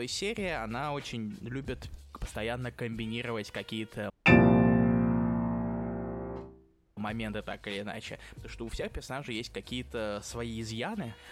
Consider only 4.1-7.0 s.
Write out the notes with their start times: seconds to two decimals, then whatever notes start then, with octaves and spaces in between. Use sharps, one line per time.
4.26 C2 A#2 F3 A6 D7 E7